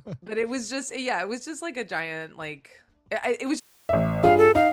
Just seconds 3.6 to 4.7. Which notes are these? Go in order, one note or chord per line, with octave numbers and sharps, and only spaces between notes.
A1 E5
G2 F4 G#4 F5
A4
D#4 F5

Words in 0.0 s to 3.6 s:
but it was just yeah, it was just like a giant like it, it was